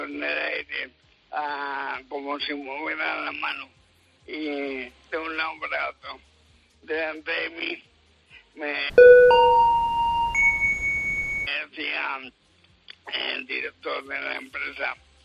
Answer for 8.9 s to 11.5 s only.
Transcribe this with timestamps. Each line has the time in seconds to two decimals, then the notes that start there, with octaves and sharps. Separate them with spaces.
8.98 B4
9.31 A#5
10.35 C#7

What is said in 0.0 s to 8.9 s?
en el aire ah, como si moviera la mano y de un otro delante de mí me